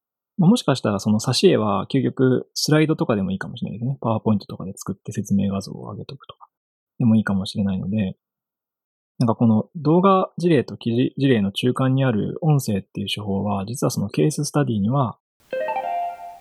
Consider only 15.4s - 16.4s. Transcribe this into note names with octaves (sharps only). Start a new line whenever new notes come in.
C5
D#5
A5
G5
F5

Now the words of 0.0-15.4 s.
まあ、もしかしたらその挿絵は究極スライドとかでもいいかもしれないですね。パワーポイントとかで作って説明画像を上げとくとか。でもいいかもしれないので、なんかこの動画事例と記事事例の中間にある音声っていう手法は、実はそのケーススタディには